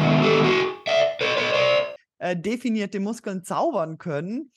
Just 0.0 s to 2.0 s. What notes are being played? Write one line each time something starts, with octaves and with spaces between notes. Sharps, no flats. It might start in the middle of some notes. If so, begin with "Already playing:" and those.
Already playing: D#3 G#3 B3 E4
G4 A4
F#4 G#4
D5 E5
B4 C#5
B4 C#5
C5 D5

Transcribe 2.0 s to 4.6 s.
äh, definierte Muskeln zaubern können.